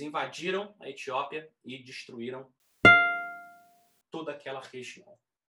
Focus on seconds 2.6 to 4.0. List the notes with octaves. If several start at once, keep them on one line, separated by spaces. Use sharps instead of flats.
F5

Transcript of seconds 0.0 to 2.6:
invadiram a Etiópia e destruíram